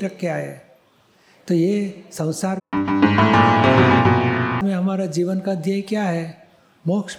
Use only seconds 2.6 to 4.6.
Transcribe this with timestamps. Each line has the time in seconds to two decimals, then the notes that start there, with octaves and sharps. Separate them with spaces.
2.73 G2
2.88 G2
3.02 G#2
3.18 A2
3.33 A#2
3.64 C3
3.78 B2
3.91 A#2
4.05 B2